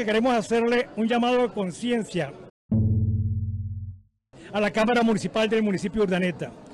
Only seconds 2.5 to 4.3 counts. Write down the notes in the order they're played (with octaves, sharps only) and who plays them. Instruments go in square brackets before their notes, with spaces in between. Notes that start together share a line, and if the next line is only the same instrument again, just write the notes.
[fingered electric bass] F#1 C#2 A2 A3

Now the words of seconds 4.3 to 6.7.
a la Cámara Municipal del municipio de Urdaneta.